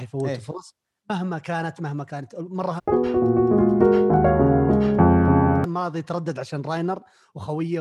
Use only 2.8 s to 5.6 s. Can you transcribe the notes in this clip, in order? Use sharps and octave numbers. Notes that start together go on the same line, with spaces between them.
G#4
B3 F#4
F#4
A#2
F#4
G#3
F4 G#4
G#3 F#4 A#4
D#2 F#5
C#5 F5
C#3
G#3
F2
C#3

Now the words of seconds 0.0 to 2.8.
يفوت إيه. فرص مهما كانت مهما كانت المرة